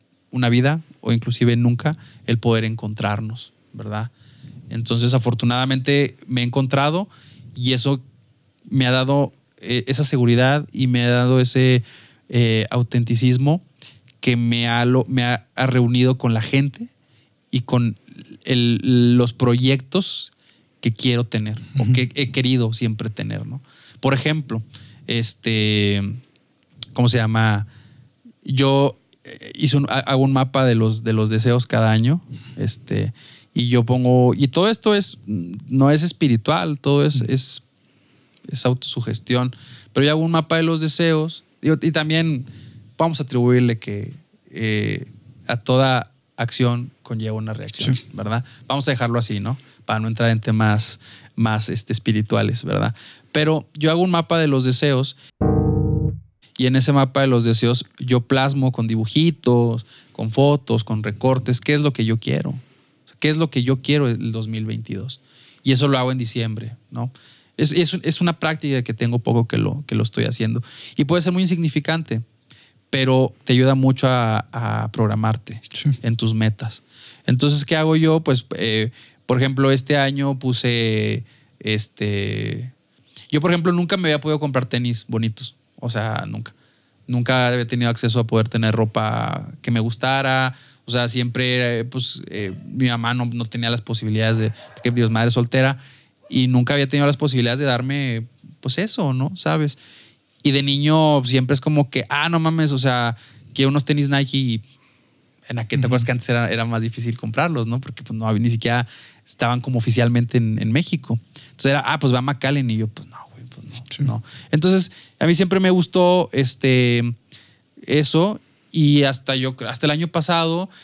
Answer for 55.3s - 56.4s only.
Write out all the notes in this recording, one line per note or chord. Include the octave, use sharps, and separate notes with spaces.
C#2 G2 B2 D3 D#3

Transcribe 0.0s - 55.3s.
una vida o inclusive nunca el poder encontrarnos, ¿verdad? Entonces, afortunadamente me he encontrado y eso me ha dado eh, esa seguridad y me ha dado ese eh, autenticismo que me ha, lo- me ha, ha reunido con la gente y con el- los proyectos que quiero tener o que he querido siempre tener, ¿no? Por ejemplo, este, ¿cómo se llama? Yo eh, hice un- ha- hago un mapa de los, de los deseos cada año, este, y yo pongo, y todo esto es, no es espiritual, todo es, es, es autosugestión, pero yo hago un mapa de los deseos, y también vamos a atribuirle que eh, a toda acción conlleva una reacción, Sí. ¿verdad? Vamos a dejarlo así, ¿no? Para no entrar en temas más este, espirituales, ¿verdad? Pero yo hago un mapa de los deseos